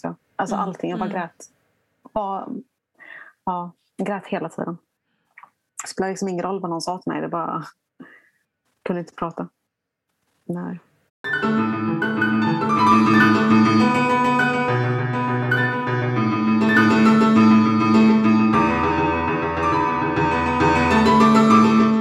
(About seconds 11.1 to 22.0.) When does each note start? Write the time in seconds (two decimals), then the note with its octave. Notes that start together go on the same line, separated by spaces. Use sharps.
11.24 A6
11.33 F#6
11.42 A3 E6
11.57 A2
11.72 A2
11.88 E3
12.02 A3 F#6
12.17 A2 F#6
12.32 A2
12.42 E3 A5
12.61 A3 E6
12.69 D6
12.76 A2 B5
12.87 A2 D6
13.06 A2
13.14 A6
13.20 A2 F#6
13.35 A3
13.50 A2
13.65 A2
13.80 B3
13.94 B3
14.09 B3
14.24 B3
14.39 B3 F#6
14.53 B3
14.68 B2
14.84 B2
14.98 B2
15.13 B3
15.28 B2
15.42 B2
15.51 F#6
15.57 B3 A6
15.72 B3
15.87 B2
16.02 B2
16.16 A2
16.31 A2
16.47 A2
16.61 A3
16.69 A6
16.76 A2 F#6
16.90 A3
17.05 A3 E6
17.21 A3
17.36 A2
17.50 A2
17.65 A2
17.80 A2
17.94 A3
18.09 A3
18.24 A2
18.39 A2
18.53 E2 D6
18.68 B3
18.83 E2
18.98 E2
19.12 B3
19.28 E2
19.42 E2
19.57 E2
19.63 D6
19.72 E2 B5
19.87 B3
20.02 E2
20.16 E2
20.31 B3
20.46 B3
20.60 E2
20.75 B3
20.90 A3 A5
21.06 A3 B5
21.20 A3 D6
21.35 A3 E6
21.50 A2 D6
21.64 A3
21.79 A3